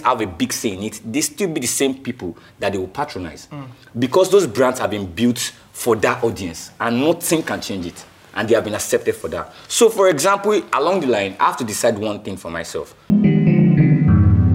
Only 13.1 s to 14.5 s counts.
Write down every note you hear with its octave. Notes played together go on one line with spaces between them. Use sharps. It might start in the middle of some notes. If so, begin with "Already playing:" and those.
Already playing: F3 G3 G#3 B3
D#3 G3
D3 F3
C3 D#3
F2 G#2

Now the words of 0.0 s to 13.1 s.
have a big say in it, they still be the same people that they will patronize. Mm. Because those brands have been built for that audience and nothing can change it. And they have been accepted for that. So, for example, along the line, I have to decide one thing for myself.